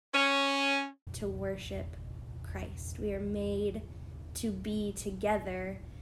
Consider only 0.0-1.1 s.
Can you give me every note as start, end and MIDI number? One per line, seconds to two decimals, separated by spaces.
0.13 0.85 61